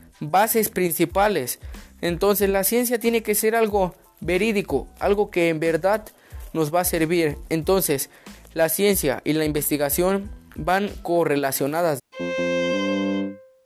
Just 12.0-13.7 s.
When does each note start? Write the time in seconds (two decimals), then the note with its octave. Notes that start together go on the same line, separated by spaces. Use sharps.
12.18 F2 C5
12.38 F2
12.72 G2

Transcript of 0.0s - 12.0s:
bases principales. Entonces la ciencia tiene que ser algo verídico, algo que en verdad nos va a servir. Entonces, la ciencia y la investigación van correlacionadas.